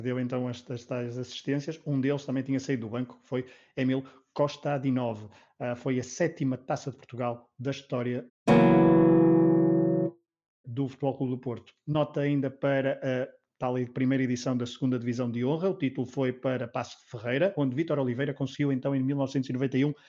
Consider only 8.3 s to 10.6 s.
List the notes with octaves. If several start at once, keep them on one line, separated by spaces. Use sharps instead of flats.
C#3 E3 F#3 A#3 B3